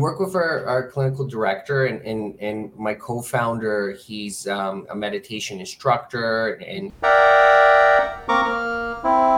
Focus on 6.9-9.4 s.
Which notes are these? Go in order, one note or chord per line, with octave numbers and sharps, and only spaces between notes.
A#4 D5 E5 F#5 G5 A#5
A#3 C4 A#4 A#5 C#6 D6
A#3 F6
C4 E4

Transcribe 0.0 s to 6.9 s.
work with our, our clinical director and, and, and my co-founder he's um, a meditation instructor and